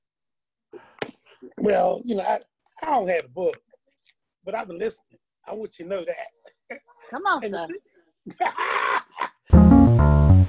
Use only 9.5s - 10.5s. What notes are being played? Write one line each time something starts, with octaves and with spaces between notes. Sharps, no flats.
D#2 F3 G3 G#3
B1 F2 A#3 C#4
A#2
D2
F#2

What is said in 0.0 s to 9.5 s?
Well, you know, I, I don't have a book, but I've been listening. I want you to know that. Come on, And sir. the, thi-